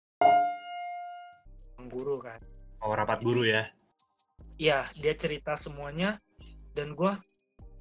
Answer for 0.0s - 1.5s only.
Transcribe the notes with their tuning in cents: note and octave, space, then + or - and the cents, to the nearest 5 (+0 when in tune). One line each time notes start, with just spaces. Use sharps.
F5 +15